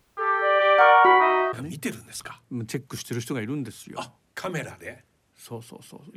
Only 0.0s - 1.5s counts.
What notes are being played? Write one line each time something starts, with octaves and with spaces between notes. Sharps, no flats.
G4 A4
D5
G4
A#4 F#5 C#6
F#4 B5
D#4 E5